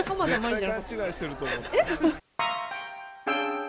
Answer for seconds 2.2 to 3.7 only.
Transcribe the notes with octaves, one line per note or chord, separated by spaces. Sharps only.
E5 F5 A#5 C6 C#6 D#6
G5
C#4 D4 G#4 F5 G5 E6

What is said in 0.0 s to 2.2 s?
浜田真理じゃなかっ勘違いしてると思う。た